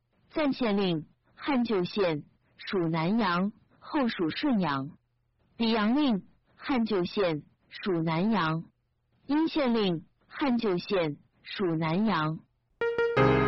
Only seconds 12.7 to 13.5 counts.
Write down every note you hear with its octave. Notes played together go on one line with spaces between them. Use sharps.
A#4
A#4
C2 C3 D#3 G#4 C5